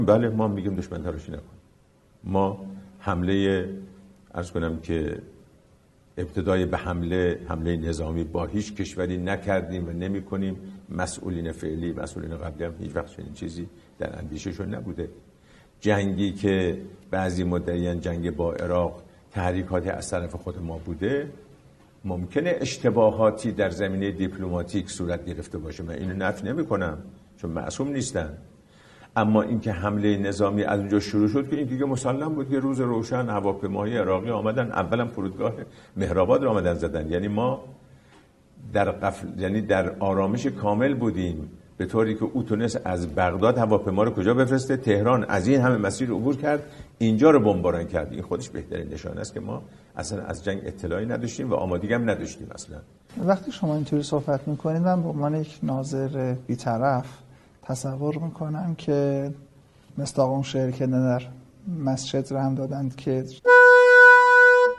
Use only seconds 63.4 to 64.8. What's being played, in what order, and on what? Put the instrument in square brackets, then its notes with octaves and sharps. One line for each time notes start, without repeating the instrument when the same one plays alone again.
[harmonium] B4